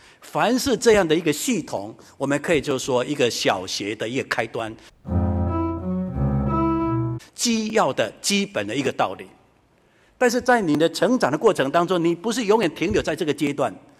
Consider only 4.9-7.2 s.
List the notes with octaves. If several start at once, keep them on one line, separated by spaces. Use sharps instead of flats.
F2 G#2
E4
F#3
C#2 C3
E4
B2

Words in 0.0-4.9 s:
凡是这样的一个系统，我们可以就是说一个小学的一个开端，